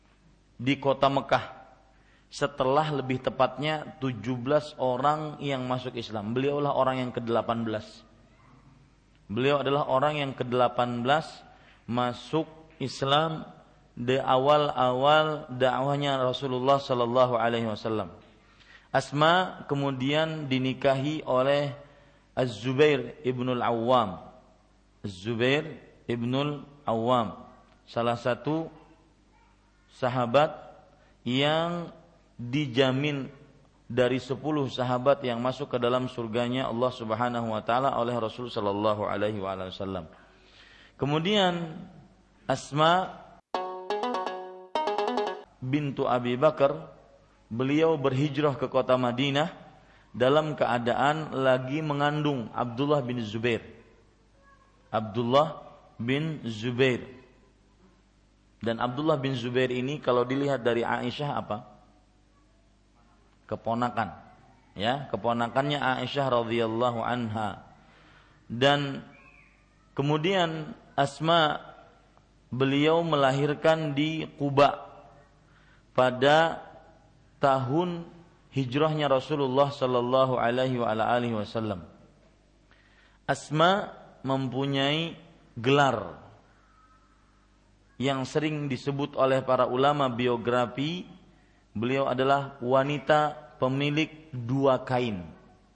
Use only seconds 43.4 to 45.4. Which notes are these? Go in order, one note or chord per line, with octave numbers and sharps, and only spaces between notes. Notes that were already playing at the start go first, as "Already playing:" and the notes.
F#3
G#3
B3
F#3
F#3
D#4
G#3
G#3
B3
G#3
F#3